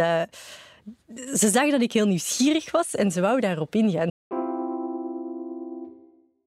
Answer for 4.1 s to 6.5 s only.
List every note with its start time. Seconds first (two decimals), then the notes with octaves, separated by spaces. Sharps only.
4.31 C4 E4 F4 G4